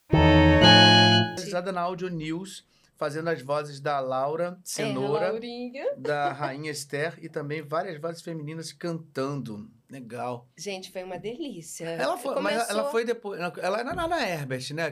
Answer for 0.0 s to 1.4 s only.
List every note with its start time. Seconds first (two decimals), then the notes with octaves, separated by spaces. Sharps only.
0.13 E2 D#3 D#4 A4 C#5
0.61 A2 F3 G#5 F#6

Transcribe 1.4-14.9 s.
realizada na Audio News, fazendo as vozes da Laura É, Cenoura, Laurinha. da Rainha Esther e também várias vozes femininas cantando. Legal. Gente, foi uma delícia. Ela foi, mas Começou- ela foi depois. Ela era na, na Herbert, né?